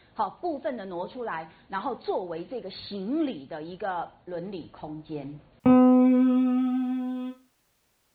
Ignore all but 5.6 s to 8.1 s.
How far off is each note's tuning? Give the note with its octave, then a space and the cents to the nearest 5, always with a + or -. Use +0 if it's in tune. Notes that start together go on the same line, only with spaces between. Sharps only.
B3 +45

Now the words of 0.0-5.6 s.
好部分的挪出来，然后作为这个行礼的一个伦理空间。